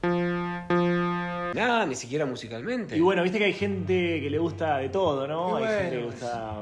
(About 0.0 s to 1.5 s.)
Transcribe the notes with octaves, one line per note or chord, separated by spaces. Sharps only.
F3
F3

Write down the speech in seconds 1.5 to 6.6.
nada, ni siquiera musicalmente. Y bueno, viste que hay gente que le gusta de todo, ¿no? Hay gente que le gusta